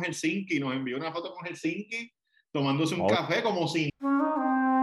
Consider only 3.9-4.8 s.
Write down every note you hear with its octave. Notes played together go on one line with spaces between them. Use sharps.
C#4
D#4
C4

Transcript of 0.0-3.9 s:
Helsinki. Nos envió una foto con Helsinki tomándose un café como si